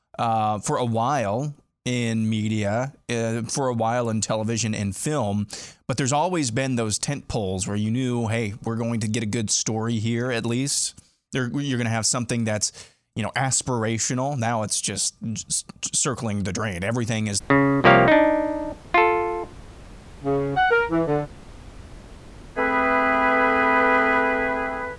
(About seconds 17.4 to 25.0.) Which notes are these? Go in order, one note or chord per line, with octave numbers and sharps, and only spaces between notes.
C#3
C2 F3 A#3 G4 C#5 F5
D4 D#4
F4 A4
C#3
F#5
A#4
E3
D3
A3 C4 G#4 B4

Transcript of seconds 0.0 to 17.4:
uh, for a while in media, uh, for a while in television and film. But there's always been those tent poles where you knew, hey, we're going to get a good story here at least. There, you're going to have something that's you know aspirational. Now it's just, just circling the drain. Everything is